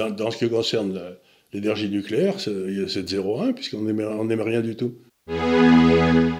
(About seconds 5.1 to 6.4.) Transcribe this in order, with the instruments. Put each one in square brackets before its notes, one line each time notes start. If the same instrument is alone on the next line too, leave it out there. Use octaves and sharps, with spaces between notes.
[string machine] E2 B3 G#4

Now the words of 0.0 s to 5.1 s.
ce qui concerne l'énergie nucléaire, c'est c'est de 0,1 puisqu'on n'émet on n'émet rien du tout.